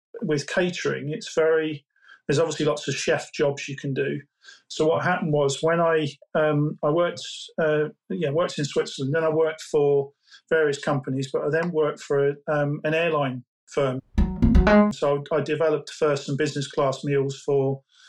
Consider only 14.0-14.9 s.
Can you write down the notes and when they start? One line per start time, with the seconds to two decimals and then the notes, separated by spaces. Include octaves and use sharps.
14.18 F#3
14.42 A#3
14.55 F#3
14.67 G#3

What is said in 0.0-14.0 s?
with catering, it's very there's obviously lots of chef jobs you can do. So what happened was when I um, I worked uh, yeah worked in Switzerland, then I worked for various companies, but I then worked for um, an airline firm.